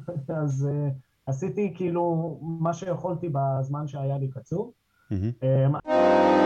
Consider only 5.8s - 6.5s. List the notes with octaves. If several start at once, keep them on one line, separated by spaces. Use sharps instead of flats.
G2 F3 C4 D#4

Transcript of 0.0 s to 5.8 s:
אז uh, עשיתי כאילו מה שיכולתי בזמן שהיה לי קצור. Mm-hmm.